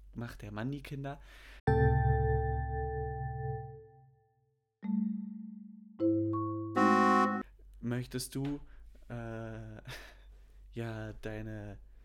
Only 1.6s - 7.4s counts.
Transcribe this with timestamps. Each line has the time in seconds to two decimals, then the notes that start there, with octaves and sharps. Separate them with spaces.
1.67 C#2 A2 C3 A4 G5 A6
4.83 G3 A3
5.99 G#2 E4 C5
6.33 C#6
6.76 G#3 A3 C4 D#4 F#4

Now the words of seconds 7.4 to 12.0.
möchtest du äh, ja deine